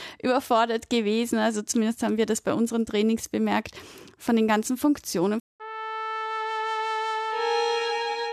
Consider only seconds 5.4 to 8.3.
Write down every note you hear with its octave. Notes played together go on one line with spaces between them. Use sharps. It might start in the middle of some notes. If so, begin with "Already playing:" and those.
A4
A#4 G#5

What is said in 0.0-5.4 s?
überfordert gewesen. Also zumindest haben wir das bei unseren Trainings bemerkt von den ganzen Funktionen,